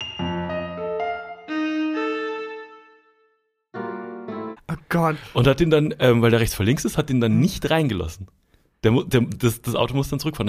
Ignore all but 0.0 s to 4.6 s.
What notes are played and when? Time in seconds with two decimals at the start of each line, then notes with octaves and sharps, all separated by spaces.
0.01 F7
0.19 F2
0.49 D#5
0.77 A4
1.00 F5
1.48 D#4
1.94 A4
3.74 G3 A#3 F4 F#4
4.28 A3 C4 E4